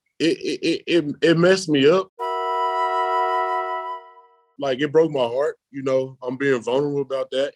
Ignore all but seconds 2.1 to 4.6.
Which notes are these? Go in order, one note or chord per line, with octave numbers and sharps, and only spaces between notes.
F#4 A#4 E5 B5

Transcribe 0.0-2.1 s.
it, it it messed me up.